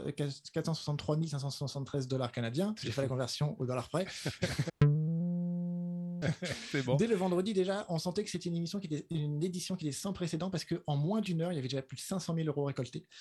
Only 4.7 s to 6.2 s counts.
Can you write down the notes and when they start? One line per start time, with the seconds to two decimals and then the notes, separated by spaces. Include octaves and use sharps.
4.81 D3
4.95 D#3
5.08 E3
5.20 F3